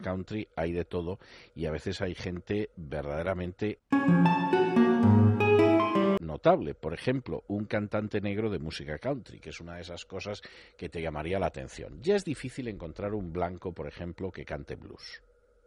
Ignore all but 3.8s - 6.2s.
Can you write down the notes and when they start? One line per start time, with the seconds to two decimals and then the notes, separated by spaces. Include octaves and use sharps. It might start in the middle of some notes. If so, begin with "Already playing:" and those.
3.92 C#4
4.08 F3
4.26 A5
4.53 F#4
4.76 A#3
5.03 G#2
5.40 G#4
5.59 E4
5.80 C6
5.95 G3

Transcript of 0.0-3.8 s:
country hay de todo y a veces hay gente verdaderamente